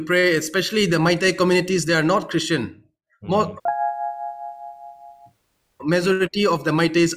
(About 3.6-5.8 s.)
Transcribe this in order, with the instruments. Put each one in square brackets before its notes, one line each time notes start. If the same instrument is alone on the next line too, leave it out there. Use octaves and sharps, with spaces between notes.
[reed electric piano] F5 G#5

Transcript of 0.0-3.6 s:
pray, especially the Maitai communities. They are not Christian. Mo-